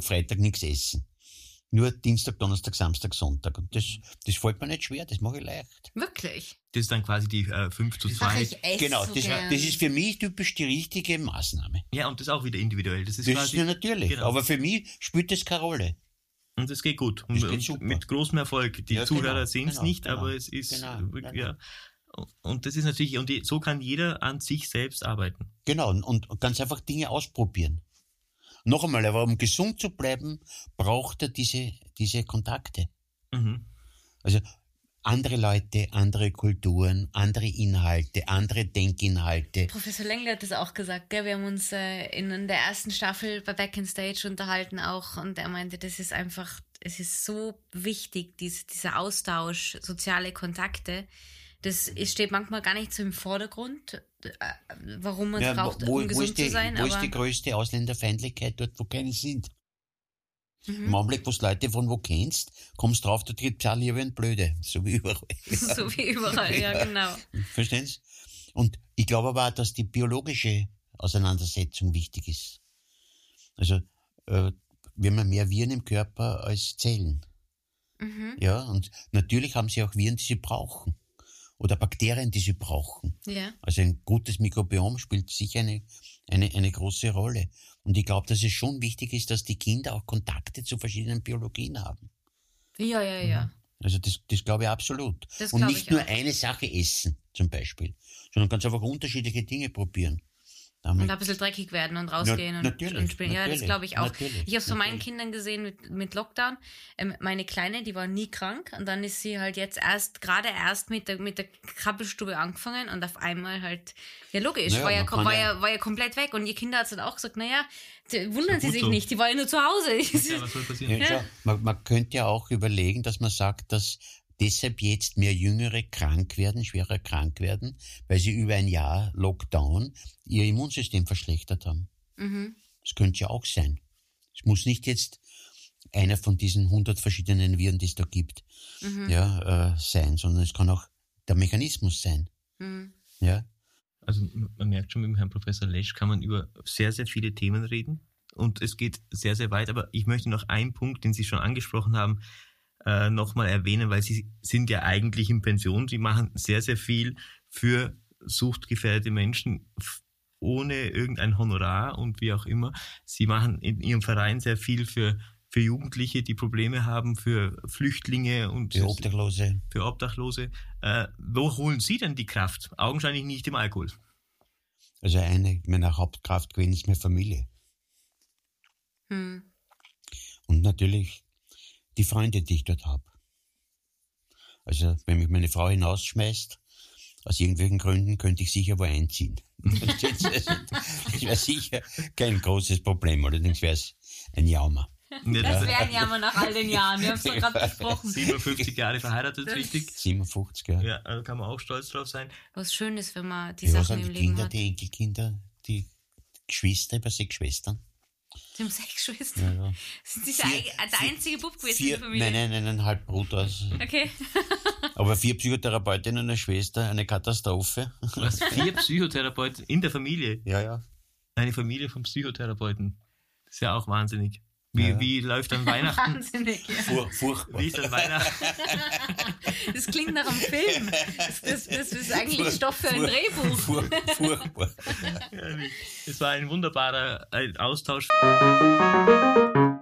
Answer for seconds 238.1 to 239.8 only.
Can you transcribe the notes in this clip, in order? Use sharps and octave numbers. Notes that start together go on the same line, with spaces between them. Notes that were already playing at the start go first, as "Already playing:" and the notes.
Already playing: D#5
C3
C#3
D#3
F#3 C#5
F#3
A#3 D#5
C4
A#3
C#3